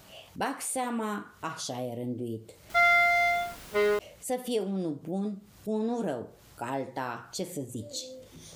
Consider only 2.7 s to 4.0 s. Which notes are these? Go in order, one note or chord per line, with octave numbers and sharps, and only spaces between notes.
F5
G#3